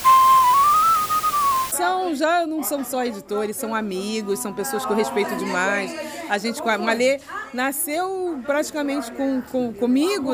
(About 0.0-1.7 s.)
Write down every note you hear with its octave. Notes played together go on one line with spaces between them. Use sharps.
C6
B5
C#6
D6
D#6
E6
D#6
D#6
D#6
D6
C#6
C6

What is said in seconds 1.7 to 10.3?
são, já não são só editores, são amigos, são pessoas que eu respeito demais. A gente com a Malê nasceu praticamente com, com- comigo,